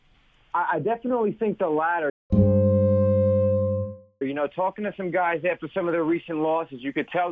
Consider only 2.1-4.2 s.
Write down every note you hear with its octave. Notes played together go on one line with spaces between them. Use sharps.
G2 G#3 C5